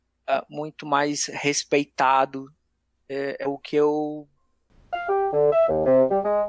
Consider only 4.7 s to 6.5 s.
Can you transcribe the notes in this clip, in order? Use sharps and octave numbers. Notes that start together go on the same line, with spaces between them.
F5
G4
D3
E5
D#2
C3
G3
G#3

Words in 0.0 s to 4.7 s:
é, muito mais respeitado. É, é o que eu